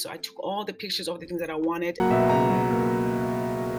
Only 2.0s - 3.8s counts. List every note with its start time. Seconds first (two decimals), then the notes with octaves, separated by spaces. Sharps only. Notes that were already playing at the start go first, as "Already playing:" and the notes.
Already playing: C#2 F#3 A#3 F#5 A#5
2.10 B2 E5
2.29 C#2 A#5
2.50 F#3
2.70 A#3